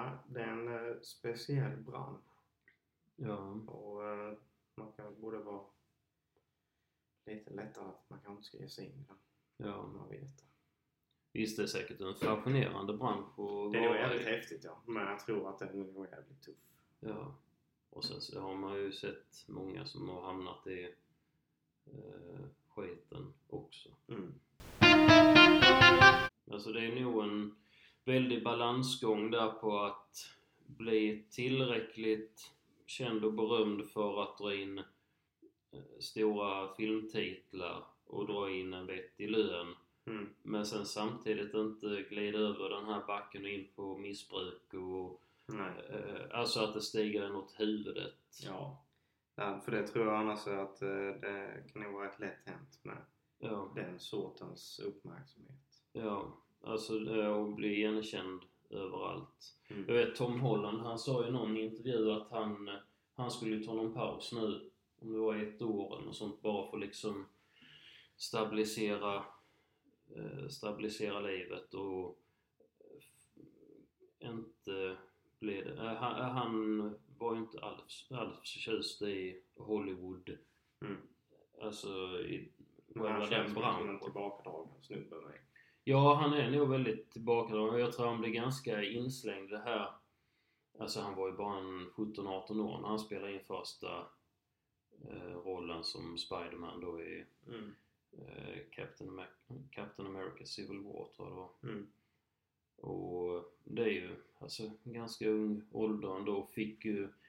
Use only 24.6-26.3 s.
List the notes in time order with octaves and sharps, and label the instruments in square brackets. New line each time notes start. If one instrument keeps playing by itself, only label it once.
[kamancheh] D#4 [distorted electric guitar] F4
[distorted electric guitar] E4
F4
[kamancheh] C4 [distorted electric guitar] F#4
[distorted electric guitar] F4
G4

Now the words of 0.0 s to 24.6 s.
det är en eh, speciell bransch Ja, och eh, man kan borde vara lite lättare att man kanske inte ska ge sig in i den ja. man vet det. Visst, det är säkert en fascinerande bransch att Det är nog jävligt häftigt ja, men jag tror att den är nog jävligt tuff. Ja. Och sen så har man ju sett många som har hamnat i eh, skiten också. Mm.